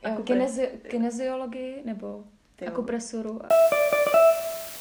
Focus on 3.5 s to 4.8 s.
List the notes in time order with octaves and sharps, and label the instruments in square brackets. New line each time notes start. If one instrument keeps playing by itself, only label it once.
[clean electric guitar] E5
D5
D5
D5
E5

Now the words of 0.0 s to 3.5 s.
Kinezi- kineziologii nebo Tyjo, akupresuru?